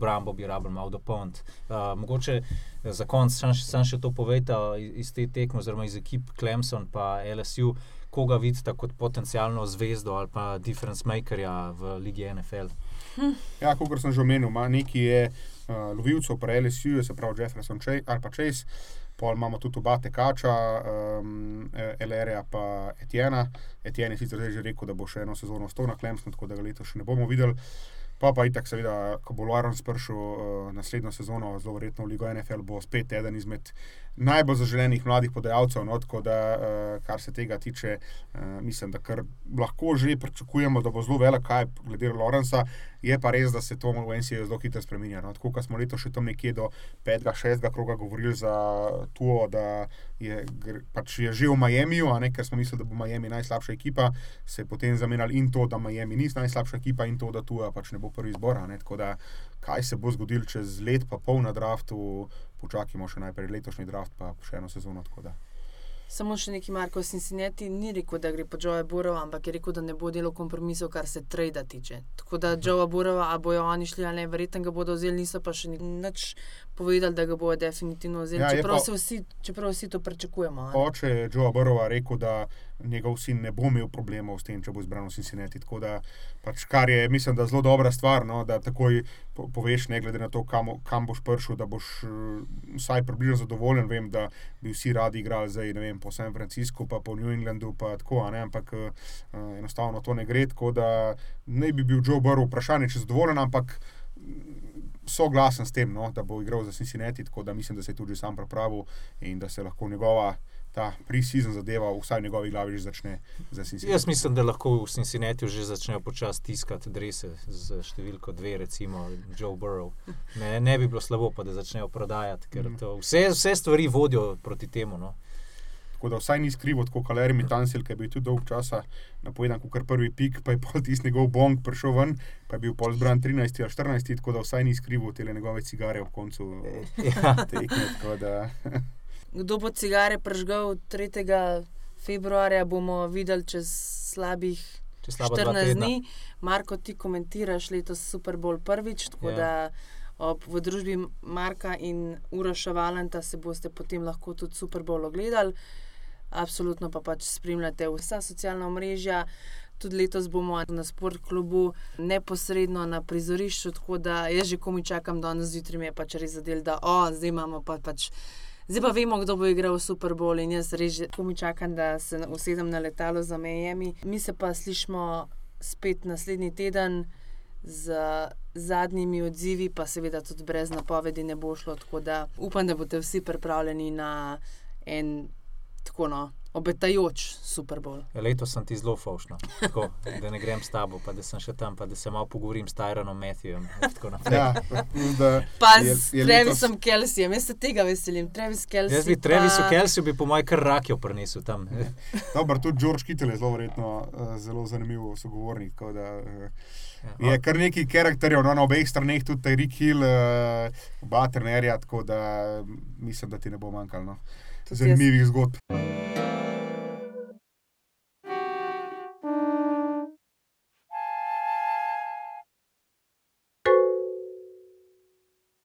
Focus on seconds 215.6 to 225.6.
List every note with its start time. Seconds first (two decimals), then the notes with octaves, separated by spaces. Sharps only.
215.70 F#2 D#3 G3 A3 B4 D5
216.16 E3 A#3 C4
218.27 F#4 G4
219.24 D4 D#4
220.91 F5 G#5 A5
223.66 F#4 A4 B4 C5 G#5 C#6